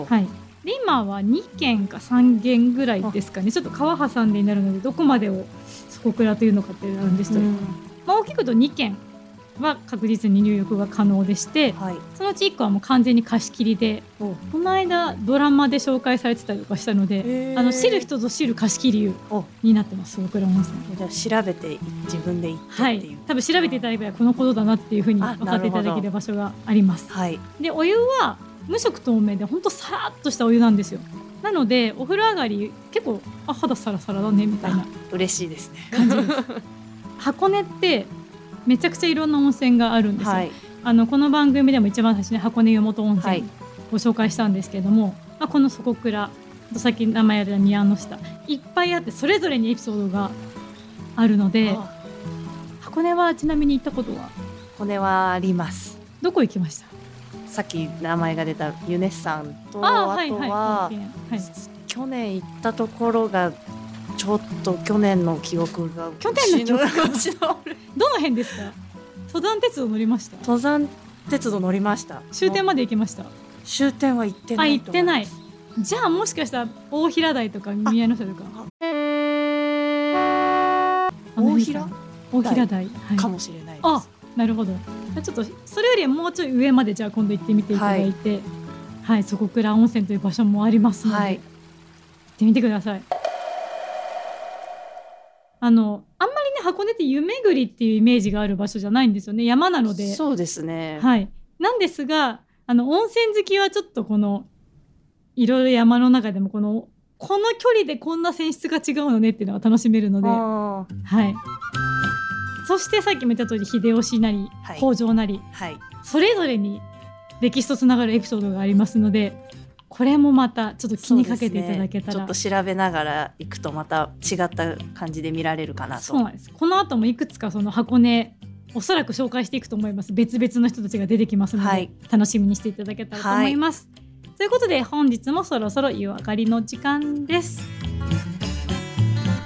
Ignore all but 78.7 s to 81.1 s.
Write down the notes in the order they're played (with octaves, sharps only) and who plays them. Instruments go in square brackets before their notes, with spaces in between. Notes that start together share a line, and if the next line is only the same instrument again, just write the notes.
[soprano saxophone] E4
D4
[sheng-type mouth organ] F#4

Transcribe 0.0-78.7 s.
はい、で今は2軒か3軒ぐらいですかね。ちょっと川挟んでになるのでどこまでを底倉というのかってなんですけど、うん。まあ、大きくと2軒 は確実に入浴が可能でしてはい。そのうち1個はもう完全に貸し切りでおこの間ドラマで紹介されてたりとかしたので、あの知る人ぞ知る貸し切り湯おになってます底倉温泉。じゃあ調べて自分で行ってはいっていう。、多分調べていただければこのことだなっていうふうにあ分かっていただけなる場所があります。はい。でお湯は無色透明でほんとさらっとしたお湯なんですよなのでお風呂上がり結構あ肌サラサラだねみたいな嬉しいですね。箱根ってめちゃくちゃいろんな温泉があるんですよ、はい。あのこの番組でも一番最初に箱根湯本温はい。泉ご紹介したんですけれども、まあ、この底倉とさっき名前挙げた宮の下いっぱいあってそれぞれにエピソードがあるのであ箱根はちなみに行ったことは？骨はあります。どこ行きました？さっき名前が出たユネッサンとあ,、ああはいはいとは、はい。去年行ったところがちょっと去年の記憶が去年の記憶がどの辺ですか？登山鉄道乗りました。登山鉄道乗りました。終点まで行きました。終点は行ってなあい行ってない。じゃあもしかしたら大平台とか宮の下とか。